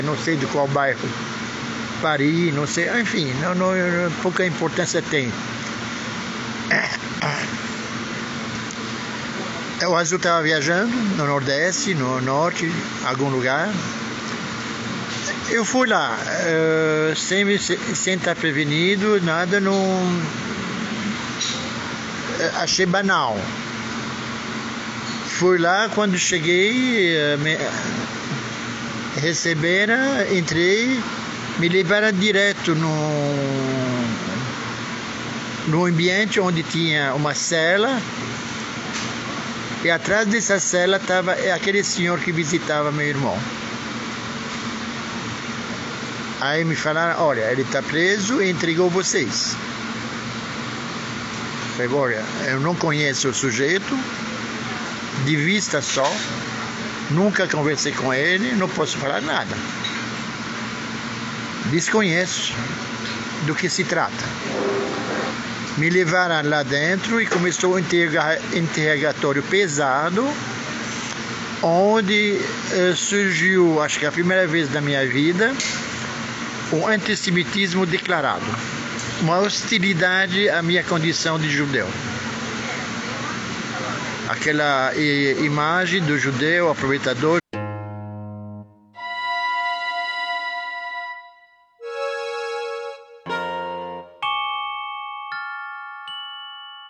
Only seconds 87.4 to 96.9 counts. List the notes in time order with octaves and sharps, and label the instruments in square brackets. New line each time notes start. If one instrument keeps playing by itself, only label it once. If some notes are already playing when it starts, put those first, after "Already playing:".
[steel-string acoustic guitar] G#2
[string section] F5 B5
[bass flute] A#4 [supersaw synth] C#5 G#5 E6
[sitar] F2 A#4
[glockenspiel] G#5 C#6 D6 C#7 E7 G7
F6 A6
F#7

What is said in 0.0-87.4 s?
não sei de qual bairro. Paris, não sei, enfim, não, não, pouca importância tem. O Azul estava viajando no Nordeste, no Norte, algum lugar. Eu fui lá, uh, sem, sem estar prevenido, nada, não. Uh, achei banal. Fui lá, quando cheguei, uh, me receberam, entrei, me levaram direto no, no ambiente onde tinha uma cela e atrás dessa cela estava aquele senhor que visitava meu irmão. Aí me falaram, olha, ele está preso e entregou vocês. Falei, olha, eu não conheço o sujeito, de vista só, nunca conversei com ele, não posso falar nada. Desconheço do que se trata me levaram lá dentro e começou um interrogatório pesado, onde uh, surgiu, acho que é a primeira vez na minha vida, um antissemitismo declarado, uma hostilidade à minha condição de judeu. Aquela imagem do judeu, aproveitador,